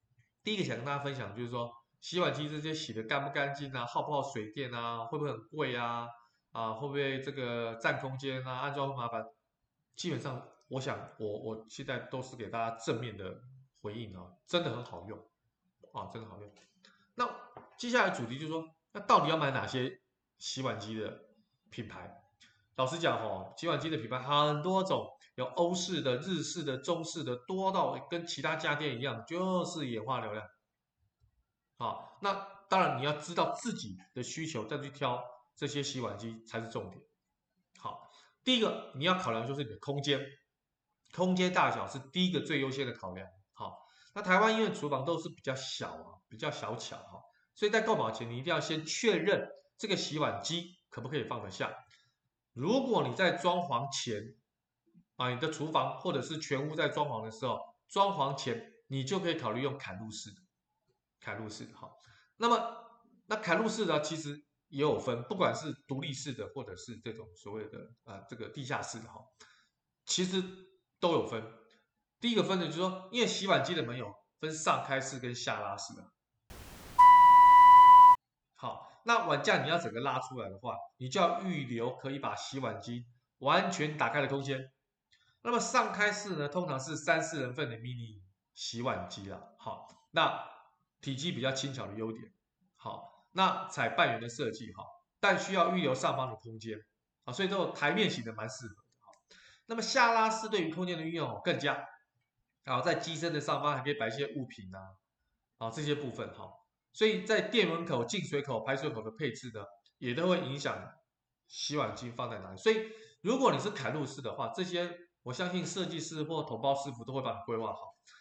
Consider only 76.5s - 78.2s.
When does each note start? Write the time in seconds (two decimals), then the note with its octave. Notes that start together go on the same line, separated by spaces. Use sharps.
76.99 B5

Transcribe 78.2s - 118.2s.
好，那碗架你要整个拉出来的话，你就要预留可以把洗碗机完全打开的空间，那么上开式呢，通常是三四人份的 mini 洗碗机啦。好，那体积比较轻巧的优点。好，那采半圆的设计哈，但需要预留上方的空间啊，所以这种台面型的蛮适合的。好，那么下拉式对于空间的运用更佳。然后在机身的上方还可以摆一些物品呐，啊这些部分哈，所以在电门口、进水口、排水口的配置呢，也都会影响洗碗机放在哪里，所以。如果你是嵌入式的话，这些我相信设计师或统包师傅都会帮你规划好。